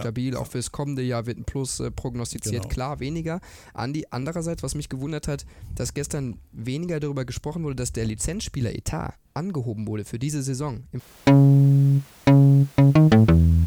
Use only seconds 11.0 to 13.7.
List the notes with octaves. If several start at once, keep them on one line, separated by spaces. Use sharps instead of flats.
C#3
C#3
C#3
D#3
A2
E2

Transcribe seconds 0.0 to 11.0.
stabil. Auch fürs kommende Jahr wird ein Plus prognostiziert. Genau. Klar, weniger. Andi, andererseits, was mich gewundert hat, dass gestern weniger darüber gesprochen wurde, dass der Lizenzspieler-Etat angehoben wurde für diese Saison im